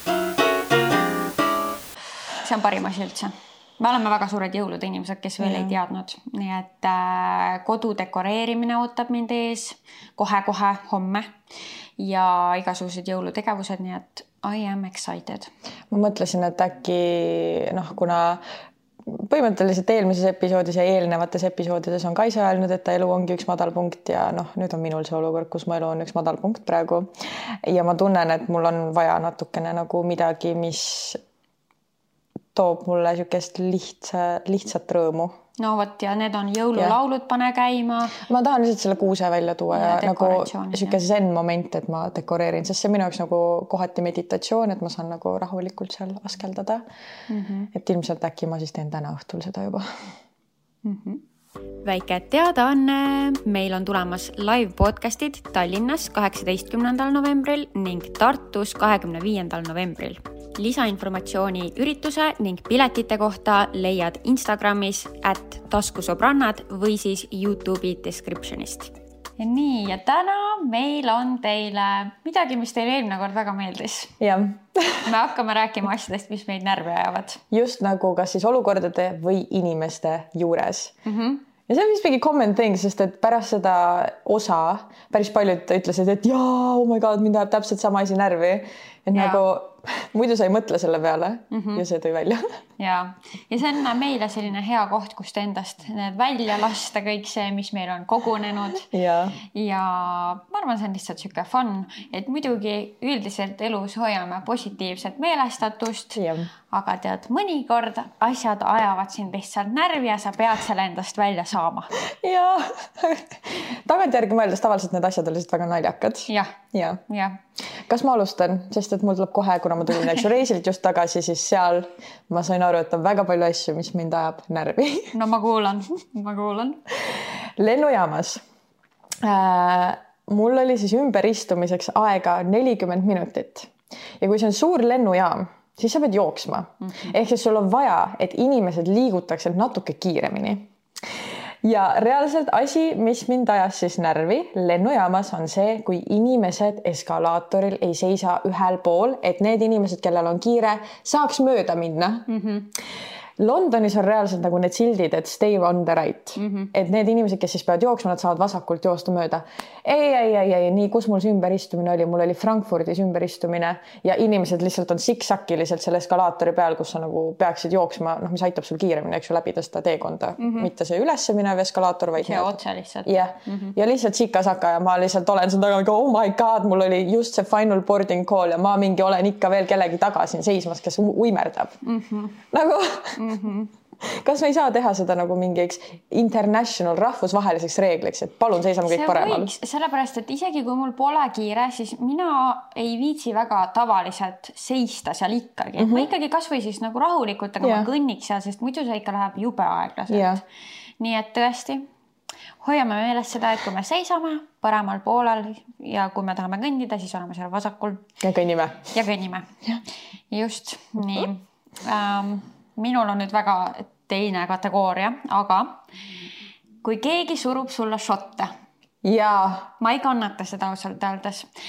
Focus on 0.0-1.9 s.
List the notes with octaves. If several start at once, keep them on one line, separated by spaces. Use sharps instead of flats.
F#3 E4 F4
C#4 F#4 A4 A#4 E5
C#3 A#3 F4 F#4 A#4
F3 G3 G#3 C4 D4
G#3 C#4 D4 E4 D5